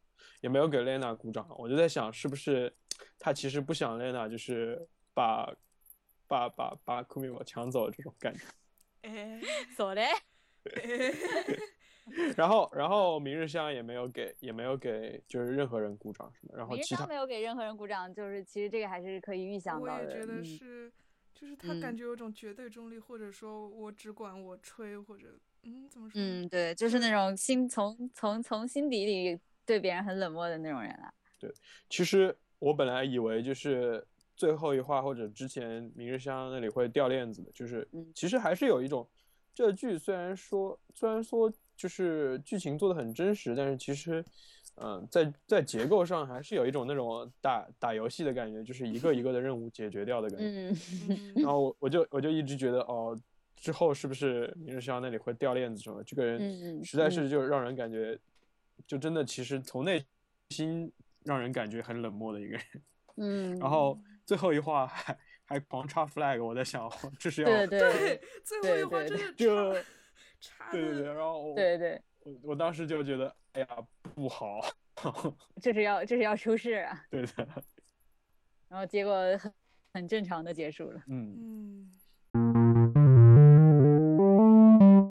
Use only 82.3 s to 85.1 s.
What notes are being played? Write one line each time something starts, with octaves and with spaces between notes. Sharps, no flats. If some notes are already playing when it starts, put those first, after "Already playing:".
A#2
A#2
A#2
D3
C3
A#2
D3
D#3
D3
C3
D3
D#3
G3
A3
G3